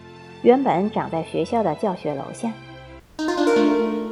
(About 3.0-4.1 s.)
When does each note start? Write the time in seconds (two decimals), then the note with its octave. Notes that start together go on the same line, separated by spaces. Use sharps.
3.19 D#4
3.28 F4
3.38 D4
3.47 A#4
3.56 A3